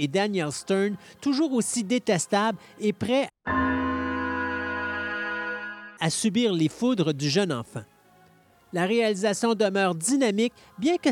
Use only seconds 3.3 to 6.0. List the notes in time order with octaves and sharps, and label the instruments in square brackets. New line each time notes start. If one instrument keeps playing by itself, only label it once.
[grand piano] F2 [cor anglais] G#3 [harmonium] E4 B4 [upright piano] C6 A6